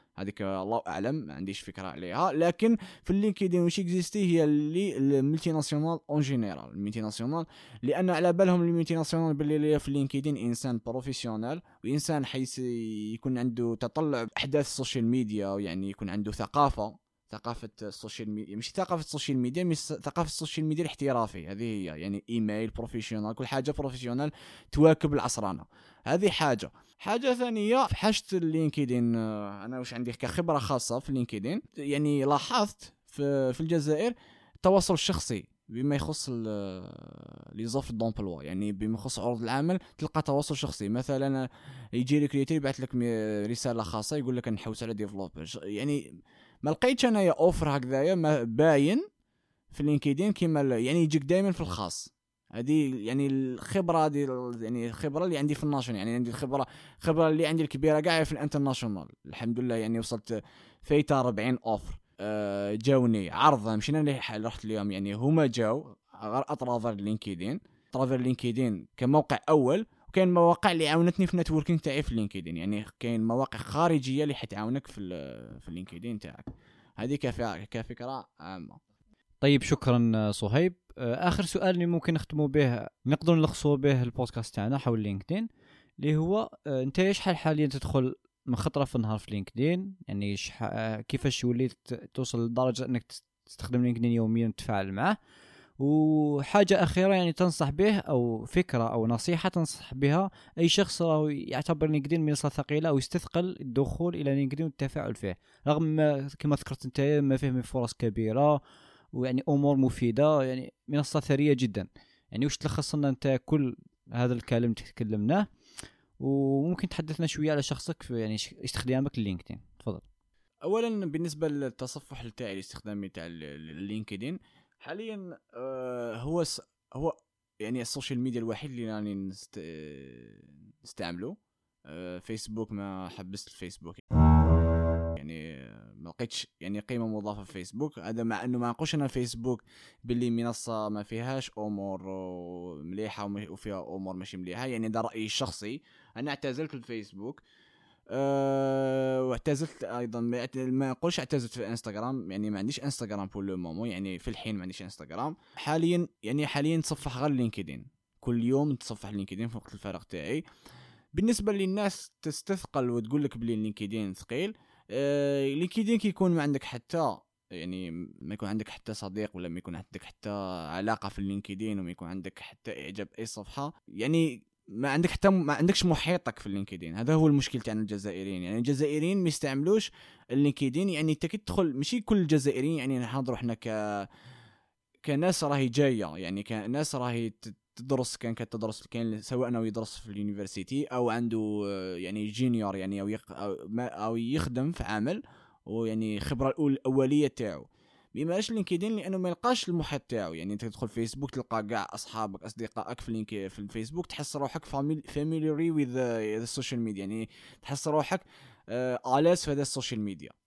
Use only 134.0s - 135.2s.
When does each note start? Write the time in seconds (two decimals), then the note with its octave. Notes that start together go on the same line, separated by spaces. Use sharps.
134.12 D#2
134.45 E2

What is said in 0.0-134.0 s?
هذيك الله أعلم ما عنديش فكرة عليها. لكن في اللينكدين واش existe؟ هي اللي ال multinationales en général. ال multinationales لأن على بالهم ال multinationales باللي في اللينكدين إنسان professionnel وإنسان حيث يكون عنده تطلع أحداث ال social media يعني يكون عنده ثقافة. ثقافة ال social media مش ثقافة ال social media مش ثقافة ال social media الاحترافي هذه هي يعني email professional كل حاجة professional تواكب العصرانه هذه حاجة. حاجة ثانية حاجة اللينكدين آه، أنا واش عندي؟ كخبرة خاصة في اللينكدين يعني لاحظت في, في الجزائر التواصل الشخصي بما يخص les offres d'emploi يعني بما يخص عروض العمل تلقى تواصل شخصي. مثلا يجي لك recruiter يبعث لك رسالة خاصة يقول لك نحوس على developer يعني ما لقيتش انايا offre هكذايا باين في لينكدين كيما يعني يجيك دائما في الخاص. هذه يعني الخبرة دي يعني الخبرة اللي عندي في ال national يعني عندي الخبره الخبرة اللي عندي الكبيرة كاع في ال international. الحمد لله يعني وصلت فايتة 40 offres. أه جاوني عرضة مشينا اللي رحت اليوم يعني هما جاو à travers لينكدين. à travers لينكدين كموقع أول وكاين مواقع اللي عاونتني في ال networking تاعي في لينكدين. يعني كاين مواقع خارجية اللي حتعاونك في في اللينكدين تاعك. هذه كفكرة عامة. طيب شكرا صهيب. آه، آخر سؤال اللي ممكن نختموا به نقدر نلخصوا به البودكاست تاعنا حول لينكدين اللي هو آه، أنت شحال حاليا تدخل من خطره في النهار في لينكدين؟ يعني آه، كيفاش وليت توصل لدرجة إنك تستخدم لينكدين يوميا وتتفاعل معه؟ وحاجة أخيرة يعني تنصح به أو فكرة أو نصيحة تنصح بها أي شخص راهو يعتبر لينكدين منصة ثقيلة أو يستثقل الدخول إلى لينكدين والتفاعل فيه. رغم ما كما ذكرت أنت ما فيه من فرص كبيرة ويعني أمور مفيدة يعني منصة ثرية جدا. يعني وش تلخص لنا أنت كل هذا الكلام اللي تكلمناه؟ وممكن تحدثنا شوية على شخصك في يعني استخدامك للينكدين. تفضل. اولا بالنسبة للتصفح تاعي الاستخدامي تاع اللينكدين حاليا آه هو س... هو يعني ال social media الوحيد اللي راني نست... نستعمله. آه فيسبوك ما حبست الفيسبوك.